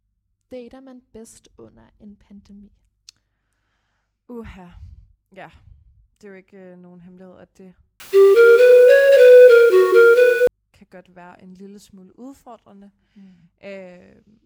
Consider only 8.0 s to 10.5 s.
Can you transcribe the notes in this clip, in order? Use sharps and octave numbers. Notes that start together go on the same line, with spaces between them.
G4
A#4
B4
C#5
C#5
B4
A#4
F#4
A#4
B4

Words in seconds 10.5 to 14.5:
kan godt være en lille smule udfordrende. Mm. Øh,